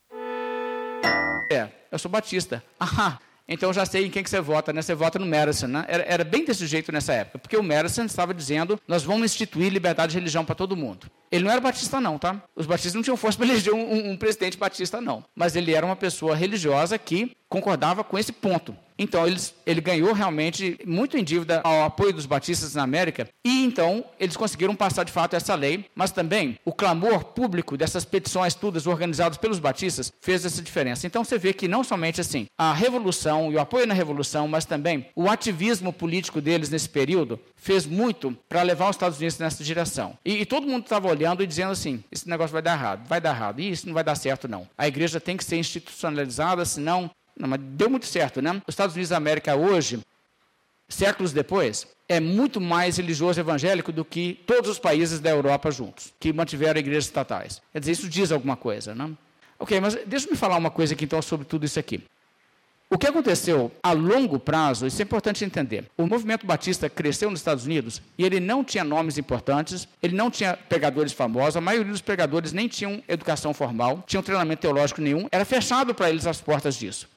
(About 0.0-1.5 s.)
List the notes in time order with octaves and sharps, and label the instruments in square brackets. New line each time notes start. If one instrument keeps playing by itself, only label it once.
[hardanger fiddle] B3 [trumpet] A4
[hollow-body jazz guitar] E2 G2 F5 [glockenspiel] A#6 B6